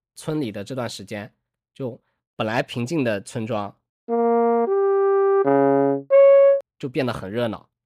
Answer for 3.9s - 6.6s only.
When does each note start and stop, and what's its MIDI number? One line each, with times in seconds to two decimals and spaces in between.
4.09 4.67 58
4.67 5.41 67
5.44 5.97 49
6.11 6.55 73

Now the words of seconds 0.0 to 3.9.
村里的这段时间，就本来平静的村庄